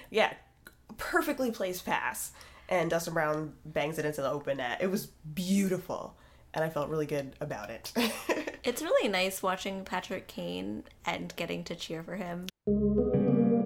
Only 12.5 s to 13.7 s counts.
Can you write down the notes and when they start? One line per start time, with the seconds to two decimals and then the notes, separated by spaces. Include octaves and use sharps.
12.67 C#2 G#3
12.98 B3
13.14 C#3 G3
13.28 A#3